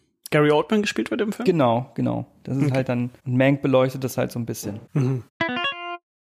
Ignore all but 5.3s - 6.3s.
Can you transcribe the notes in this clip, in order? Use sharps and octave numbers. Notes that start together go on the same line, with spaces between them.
E4
B3
F4
C#5
F4